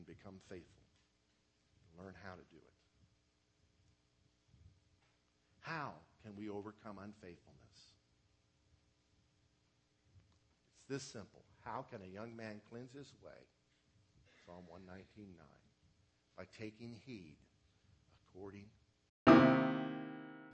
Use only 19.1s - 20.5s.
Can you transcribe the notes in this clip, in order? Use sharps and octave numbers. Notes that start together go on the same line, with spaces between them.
C3 D#3 A#3 E4 D#6